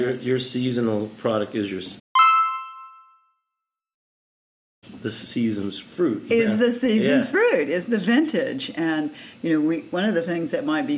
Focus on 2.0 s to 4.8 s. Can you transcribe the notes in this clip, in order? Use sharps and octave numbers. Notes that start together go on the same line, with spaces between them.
C6 E6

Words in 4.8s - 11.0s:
the season's fruit. is Yeah. the season's Yeah. fruit is the vintage and you know we, one of the things that might be